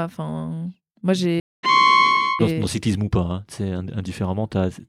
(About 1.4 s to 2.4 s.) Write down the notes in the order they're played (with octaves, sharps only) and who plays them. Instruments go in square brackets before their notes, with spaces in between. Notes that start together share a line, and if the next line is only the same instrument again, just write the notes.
[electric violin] C6 C#6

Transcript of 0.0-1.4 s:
Enfin, moi, j'ai.